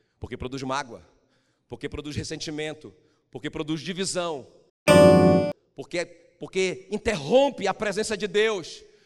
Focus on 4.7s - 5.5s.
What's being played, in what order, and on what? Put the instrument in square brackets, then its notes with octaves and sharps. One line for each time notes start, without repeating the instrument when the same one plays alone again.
[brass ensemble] G#1 F#2 F#4 [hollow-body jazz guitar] F3 D5 [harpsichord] D4